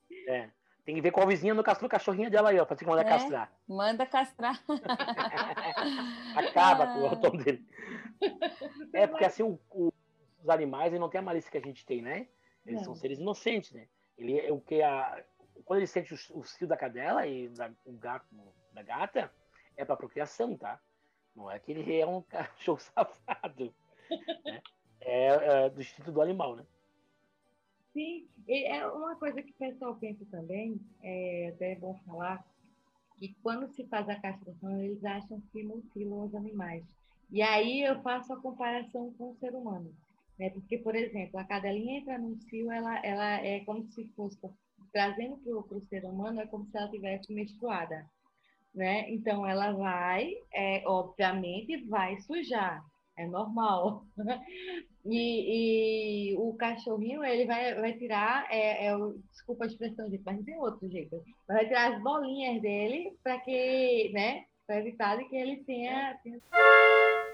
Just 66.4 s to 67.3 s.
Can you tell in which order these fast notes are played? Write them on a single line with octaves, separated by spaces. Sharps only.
F5 A4 C#5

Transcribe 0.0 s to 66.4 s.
É. Tem que ver qual vizinha não castrou a cachorrinha dela aí, ó, pra você mandar É. castrar. Manda castrar. Acaba Ah. com o tom dele. É, porque assim, o- o- os animais eles não têm a malícia que a gente tem, né? Eles Não. são seres inocentes, né? Ele é o que a. Quando ele sente o, o cio da cadela e da, o gato da gata, é pra procriação, tá? Não é que ele é um cachorro safado. né? É, é do instinto do animal, né? Sim, e é uma coisa que o pessoal pensa também, é até bom falar, que quando se faz a castração, eles acham que mutilam os animais. E aí eu faço a comparação com o ser humano. Né? Porque, por exemplo, a cadelinha entra num cio, ela, ela é como se fosse, trazendo para o ser humano, é como se ela tivesse menstruada. Né? Então, ela vai, é, obviamente, vai sujar, é normal. E, e o cachorrinho, ele vai, vai tirar, é, é desculpa a expressão, gente, mas não tem outro jeito. Mas vai tirar as bolinhas dele para que, né, para evitar que ele tenha, tenha